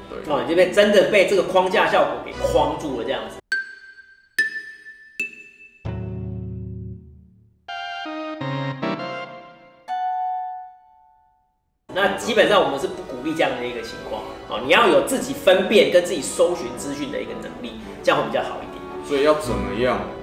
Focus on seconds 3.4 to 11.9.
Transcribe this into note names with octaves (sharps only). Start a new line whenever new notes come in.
G6
A6
E7
D#2 A2 C3 F#3
F5 G5
D#4
C#3 C4 A#5
E3 G3 A#3 C#4 D4 E4
C5 F5
F#5 A5